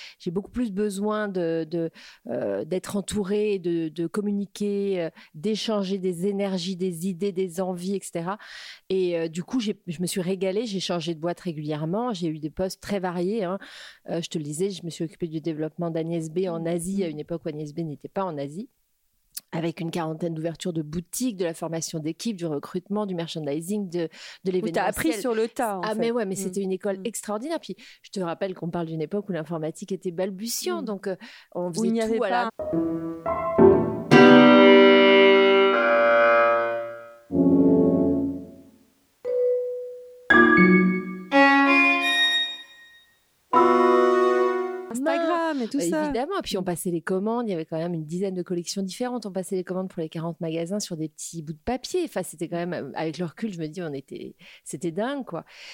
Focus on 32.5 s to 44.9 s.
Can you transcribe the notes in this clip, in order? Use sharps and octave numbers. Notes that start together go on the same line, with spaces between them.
D#5
E3
E5 C6
E2 G2 A#2 G3 A3
G3 B3 D#4 G4
A#2
G1 F2 B2 A3 C#4
B4 C#5
A#3 D#4 F4 D6 G#6
F#3 C#7
C#4
F4
A#6
B3 F4 F#4 B4 D#5 B5 E6